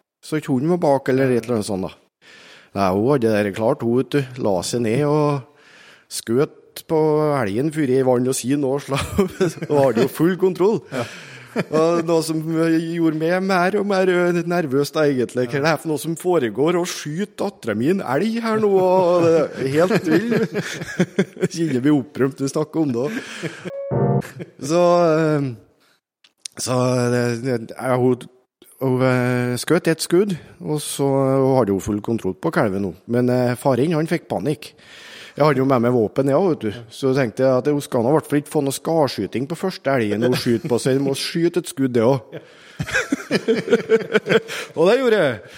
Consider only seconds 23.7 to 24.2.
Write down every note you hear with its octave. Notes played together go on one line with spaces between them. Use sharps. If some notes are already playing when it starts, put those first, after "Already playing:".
Already playing: C#5
C#2 B2 G3 A#3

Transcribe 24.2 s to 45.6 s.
Så, eh, så hun, hun eh, skjøt ett skudd, og så hadde hun full kontroll på kalven nå. Men eh, faren han fikk panikk. Jeg hadde jo med meg våpen, ja, vet du. Så tenkte jeg at hun skal i hvert fall ikke få noe skarskyting på første elgen hun skyter på, så jeg må skyte et skudd, det òg. og det gjorde jeg.